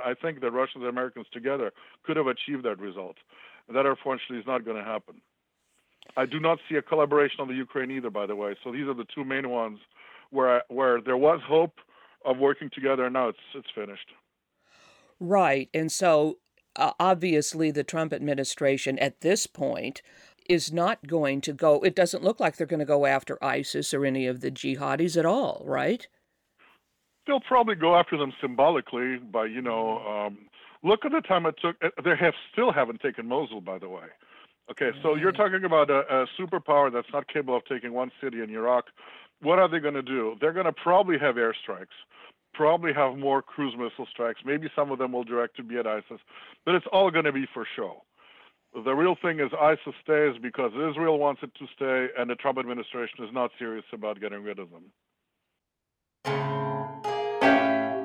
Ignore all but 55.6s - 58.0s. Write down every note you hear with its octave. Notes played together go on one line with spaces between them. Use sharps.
A2 C#3 C4
A#3 G#4
A2 C#4 G4 E5 F5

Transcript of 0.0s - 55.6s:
I think the russians and americans together could have achieved that result. That unfortunately is not going to happen. I do not see a collaboration on the Ukraine either, by the way. So these are the two main ones where where there was hope of working together, and now it's it's finished. Right, and so uh, obviously the Trump administration at this point is not going to go. It doesn't look like they're going to go after ISIS or any of the jihadis at all, right? They'll probably go after them symbolically by you know. Um, look at the time it took. Uh, they have still haven't taken Mosul, by the way. Okay, so you're talking about a, a superpower that's not capable of taking one city in Iraq what are they going to do? They're going to probably have airstrikes, probably have more cruise missile strikes. Maybe some of them will direct to be at ISIS, but it's all going to be for show. The real thing is ISIS stays because Israel wants it to stay, and the Trump administration is not serious about getting rid of them.